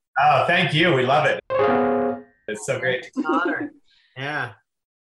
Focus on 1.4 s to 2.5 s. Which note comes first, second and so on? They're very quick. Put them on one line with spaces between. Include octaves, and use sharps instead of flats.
C5 C#5 G#4 F5 B3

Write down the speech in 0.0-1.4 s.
Oh, thank you. We love it.